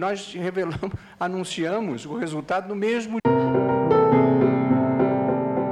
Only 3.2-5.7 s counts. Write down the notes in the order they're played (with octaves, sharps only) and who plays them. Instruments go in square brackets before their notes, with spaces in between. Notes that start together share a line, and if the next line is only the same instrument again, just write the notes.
[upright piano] C3 A#4
A#4
G3
A#4
E3
A4
C3 G#4
G3
C3
G3
G3
G3